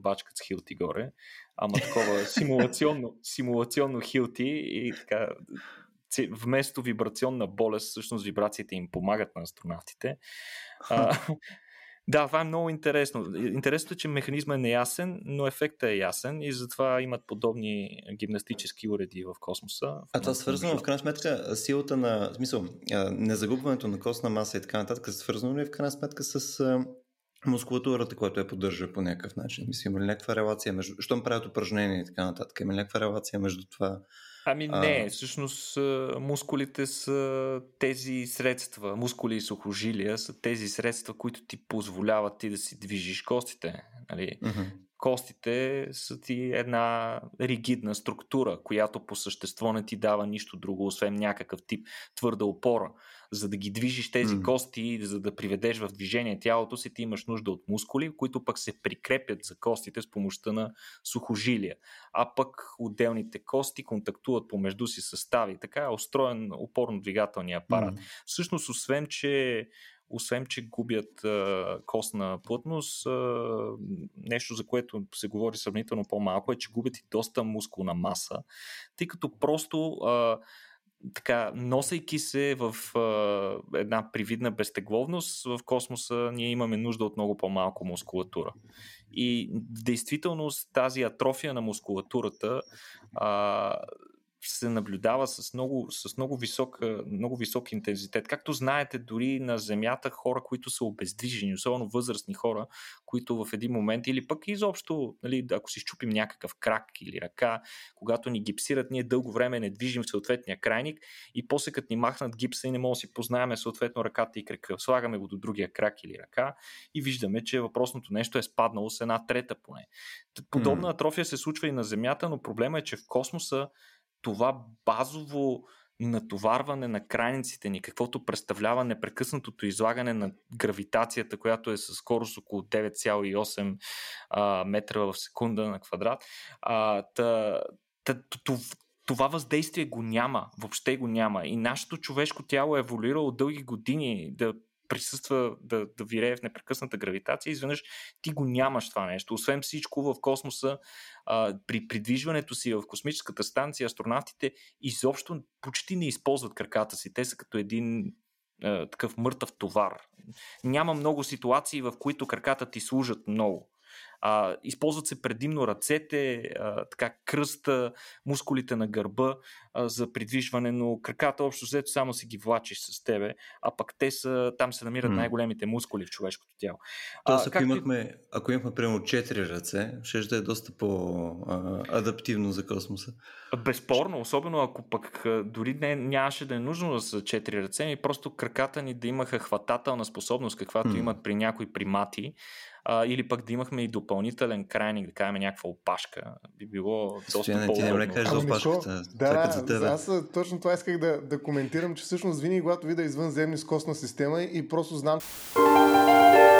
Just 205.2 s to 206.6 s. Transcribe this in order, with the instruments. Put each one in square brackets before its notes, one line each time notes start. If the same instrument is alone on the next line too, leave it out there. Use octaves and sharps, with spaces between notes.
[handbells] D4 G4 A#4 [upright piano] C6
[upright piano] A5
G5
G5
F5
G5
[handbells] G4 A#4 D5 A5